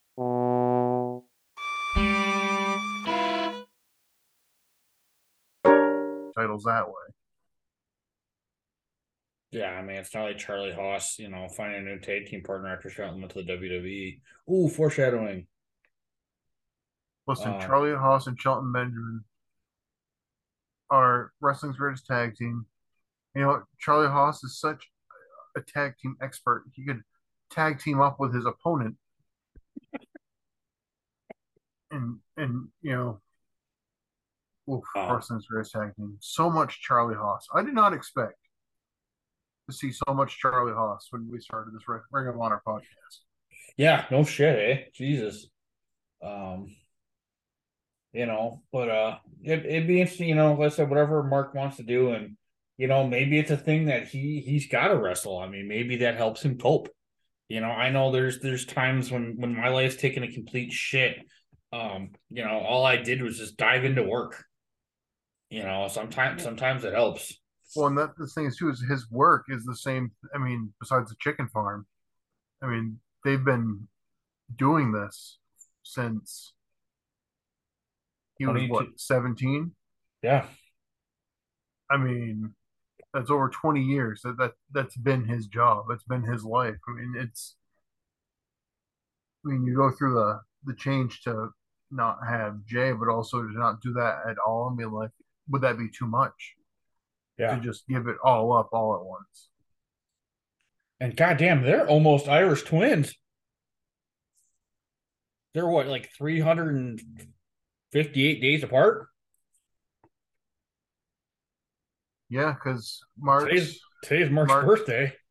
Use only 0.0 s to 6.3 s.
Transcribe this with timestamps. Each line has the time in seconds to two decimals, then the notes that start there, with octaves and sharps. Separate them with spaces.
0.19 B2
1.60 D6
1.96 G3 G#3
3.07 E4 F4 B4
5.65 D4 G4 A#4 C#5